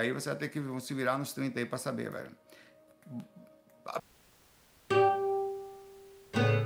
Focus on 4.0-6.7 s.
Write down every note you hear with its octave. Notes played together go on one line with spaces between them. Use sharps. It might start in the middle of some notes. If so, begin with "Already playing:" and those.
G4
A2 C#3 B3